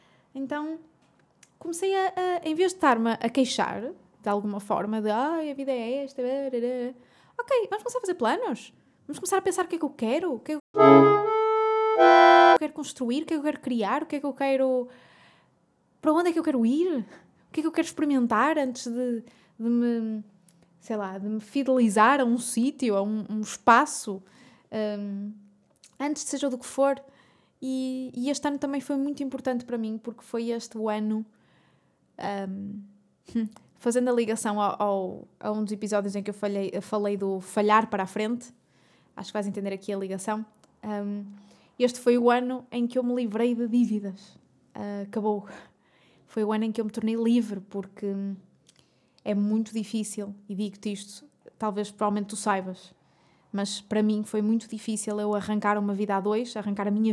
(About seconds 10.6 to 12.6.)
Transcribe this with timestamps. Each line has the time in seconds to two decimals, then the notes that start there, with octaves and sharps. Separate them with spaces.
10.77 C#3 E4 G#4 A4
10.99 G#4
11.24 A4
11.98 F4 B4 E5 G5